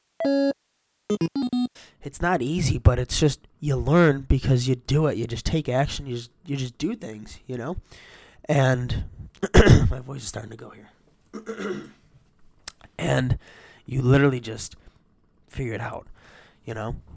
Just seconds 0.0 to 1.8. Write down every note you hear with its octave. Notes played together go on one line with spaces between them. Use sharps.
E5
C#4 C#5
G#3 G#4
E3 E4
C#4
B3
B3